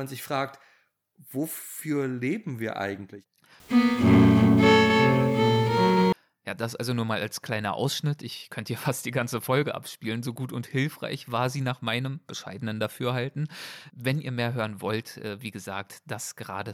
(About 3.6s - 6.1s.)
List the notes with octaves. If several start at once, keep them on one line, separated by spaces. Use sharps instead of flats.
A#3 B3
F#2 A#2 A3
A4 C#5
C3
A#2 A4
F#3 A#4